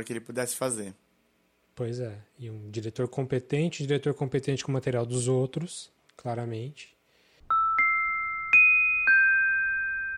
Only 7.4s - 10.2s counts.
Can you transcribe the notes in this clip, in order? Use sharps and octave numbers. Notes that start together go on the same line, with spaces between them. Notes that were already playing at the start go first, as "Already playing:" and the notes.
E6
C7
D#7
G6